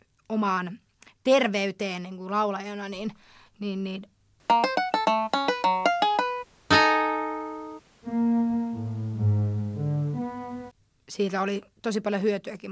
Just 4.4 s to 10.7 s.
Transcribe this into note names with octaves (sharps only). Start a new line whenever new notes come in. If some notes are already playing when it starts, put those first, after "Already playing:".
A#3
C5
F#5
A4
A3
C#4
B4
F#3
F5
G#4
B4
D#4 A4 G#5 A#5
A#3
A2
G#2
D3
B3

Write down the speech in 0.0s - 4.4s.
omaan terveyteen niin kuin laulajana, niin, niin, niin